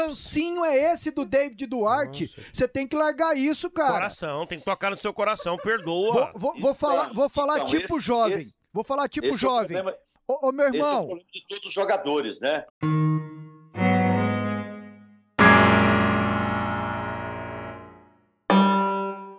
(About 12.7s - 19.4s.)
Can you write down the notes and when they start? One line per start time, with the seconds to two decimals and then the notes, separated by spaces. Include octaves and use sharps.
12.83 D#3
13.74 G#2 F#3 B3
14.16 G#3
15.38 A#1 F#2 G#3 D6 G#6 C7
18.50 G3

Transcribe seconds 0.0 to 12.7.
rancinho é esse do David Duarte? Você tem que largar isso, cara. Coração, tem que tocar no seu coração, perdoa. Vou, vou, vou falar, vou falar então, tipo esse, jovem. Esse, vou falar tipo jovem. É ô, ô, meu irmão. Esse é o problema de todos os jogadores, né?